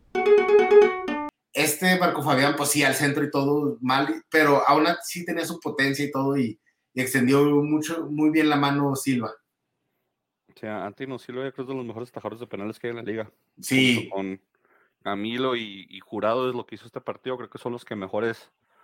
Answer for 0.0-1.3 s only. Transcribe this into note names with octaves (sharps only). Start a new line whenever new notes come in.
F#4
G#4
F#4
G#4
F#4
G#4
F#4
D4